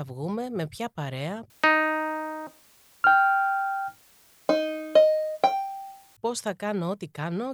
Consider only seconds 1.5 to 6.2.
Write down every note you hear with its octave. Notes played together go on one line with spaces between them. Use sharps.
D#4
G5 F6
D#4
D#5
G5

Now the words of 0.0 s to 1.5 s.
βγούμε, με ποια παρέα,